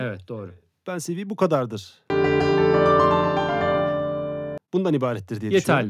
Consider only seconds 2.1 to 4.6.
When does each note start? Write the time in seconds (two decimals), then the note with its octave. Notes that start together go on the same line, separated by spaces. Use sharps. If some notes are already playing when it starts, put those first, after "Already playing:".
Already playing: F1 D3 G4
2.24 D3 G4
2.40 G4
2.48 F1
2.58 A4
2.74 F1 D5
2.86 D6
2.99 F1 C6
3.11 A5
3.24 F1 A5
3.37 G5
3.49 F1 F5
3.61 D5
3.74 D3